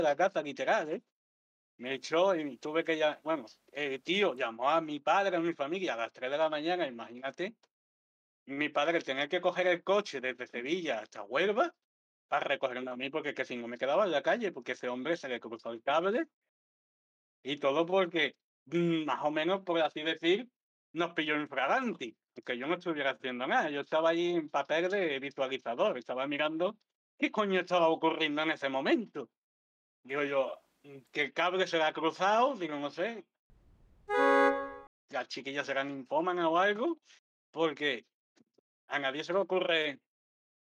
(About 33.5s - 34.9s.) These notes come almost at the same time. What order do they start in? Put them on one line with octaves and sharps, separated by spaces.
G#4 B4 C#4